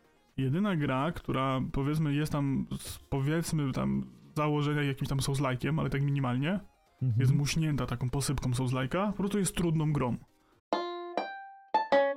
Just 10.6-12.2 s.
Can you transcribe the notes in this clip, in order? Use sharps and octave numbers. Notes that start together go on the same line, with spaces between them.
F4
G5
A5
C#4